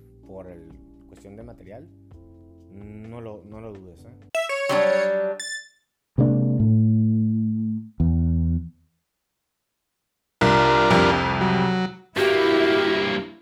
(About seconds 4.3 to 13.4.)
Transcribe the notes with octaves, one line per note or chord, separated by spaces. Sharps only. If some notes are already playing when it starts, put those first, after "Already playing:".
E5
C#5
F#3 G3 D4
A6
C3 G#3 A#3 D4
A2
E2
C2 D4 F4 A#4
C2 F2 C3
F#3
G2 A#3 E4 F#4 G4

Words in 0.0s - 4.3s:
por el cuestión de material, no lo, no lo dudes, ¿eh?